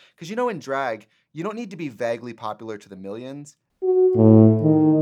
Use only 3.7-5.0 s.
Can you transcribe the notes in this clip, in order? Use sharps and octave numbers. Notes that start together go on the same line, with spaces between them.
F#4
A2
D#3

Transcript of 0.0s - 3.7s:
Because you know, in drag, you don't need to be vaguely popular to the millions.